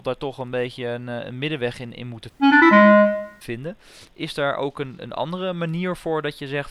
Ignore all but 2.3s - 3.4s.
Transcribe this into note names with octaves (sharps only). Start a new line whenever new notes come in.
C#4
D4
E4
G#3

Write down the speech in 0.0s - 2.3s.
daar toch een beetje een, een middenweg in, in moeten